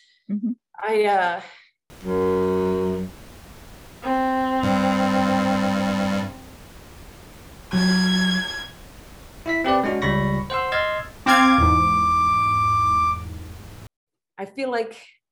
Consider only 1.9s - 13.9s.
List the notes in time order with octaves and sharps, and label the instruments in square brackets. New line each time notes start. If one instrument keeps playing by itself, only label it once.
[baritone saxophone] F#2
[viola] C4
[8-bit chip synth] G2
[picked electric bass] F#3 [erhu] G#6
[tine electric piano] E4 E5 B6
C4 G4 B4 D5
G#3 C#4 D4 F#4
C#2 G3 B5 C#6 A#6
C5 F#5 C6 E6
D#5 C6 E6 F6 G#6 A6
[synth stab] C4 F5 G#6 [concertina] D6
[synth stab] E2 G#2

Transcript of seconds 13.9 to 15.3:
i feel like